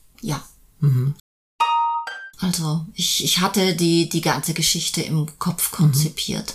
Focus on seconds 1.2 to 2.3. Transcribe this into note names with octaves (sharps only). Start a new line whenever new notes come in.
A#5 D#6
G6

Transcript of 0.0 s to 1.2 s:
ja. Mhm.